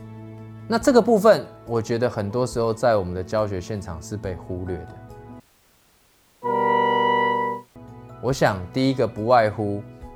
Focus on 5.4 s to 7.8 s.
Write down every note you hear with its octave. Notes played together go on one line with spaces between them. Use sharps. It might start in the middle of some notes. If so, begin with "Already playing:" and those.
B2 G3 A#4 B5